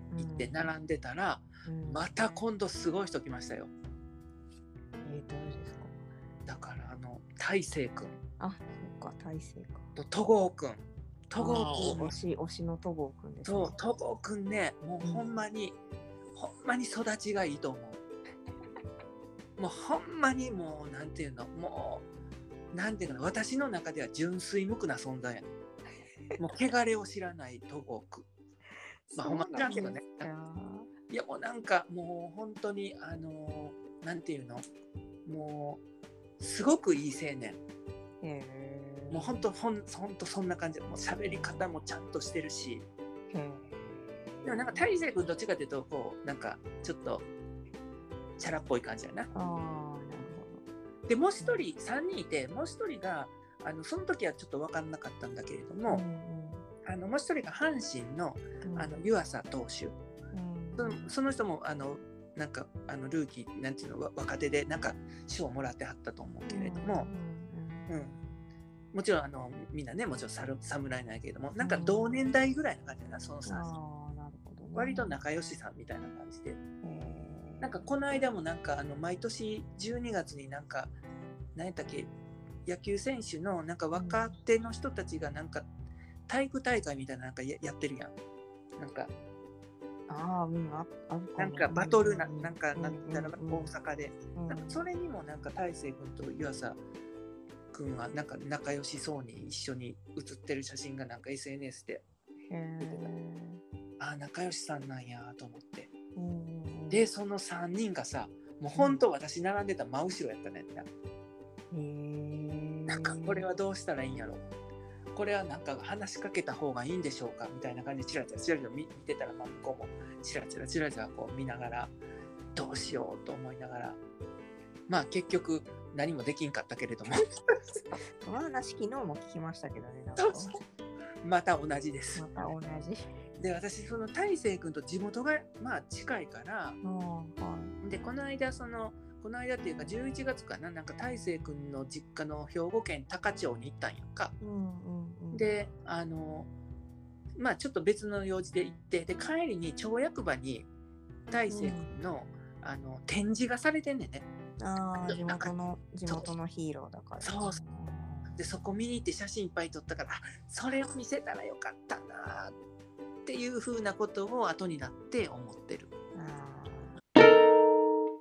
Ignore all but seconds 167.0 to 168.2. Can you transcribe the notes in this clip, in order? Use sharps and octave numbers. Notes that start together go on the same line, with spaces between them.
D#4 A4 A#4